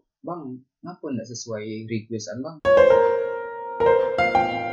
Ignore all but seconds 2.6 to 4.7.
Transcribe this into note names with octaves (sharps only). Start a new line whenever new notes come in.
C#5
C5
A#4
A#4
C5
F5
G5